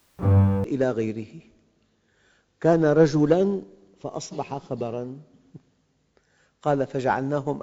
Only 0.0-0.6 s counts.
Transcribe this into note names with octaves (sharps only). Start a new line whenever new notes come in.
G2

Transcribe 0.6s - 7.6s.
إلى غيره. كان رجلاً فأصبح خبراً. قال فجعلناهم